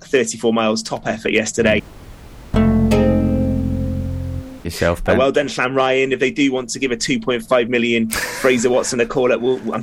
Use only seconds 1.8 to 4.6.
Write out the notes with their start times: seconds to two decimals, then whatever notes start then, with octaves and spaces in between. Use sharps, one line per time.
2.54 F1 C#2 A3
2.91 C4 D#4 G#4